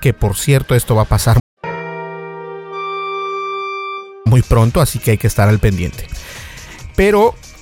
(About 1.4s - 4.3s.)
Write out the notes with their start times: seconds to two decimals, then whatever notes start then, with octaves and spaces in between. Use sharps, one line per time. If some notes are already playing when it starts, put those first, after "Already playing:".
1.64 E3 G4 A#4
2.72 D6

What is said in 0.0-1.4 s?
que por cierto esto va a pasar